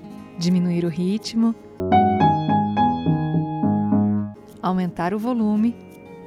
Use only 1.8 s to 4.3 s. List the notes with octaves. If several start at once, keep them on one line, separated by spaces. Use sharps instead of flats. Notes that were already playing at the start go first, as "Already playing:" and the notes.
Already playing: F#2
G#2 F#5
D#3 G#5
G#2 G#5
E2 G#5
D#3
D#3
G#2
G#2